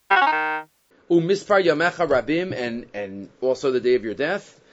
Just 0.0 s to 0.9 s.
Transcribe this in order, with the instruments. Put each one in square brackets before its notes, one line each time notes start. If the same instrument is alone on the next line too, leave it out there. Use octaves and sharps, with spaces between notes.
[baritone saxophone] G3
F#4
C#4
D#4
D#3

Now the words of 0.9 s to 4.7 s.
Umispar yamecha rabim, and and also the day of your death.